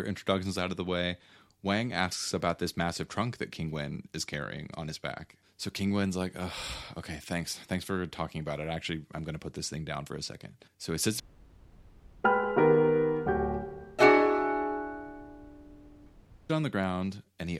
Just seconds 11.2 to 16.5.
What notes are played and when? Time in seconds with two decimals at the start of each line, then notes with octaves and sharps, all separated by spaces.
12.24 G#3 B4 G5 B5 F6
12.56 D#3 B3 G4 A#4 B4
13.26 D1 F#4 G4 G6
13.99 D4 E4 F#4 G#4 D#5 E5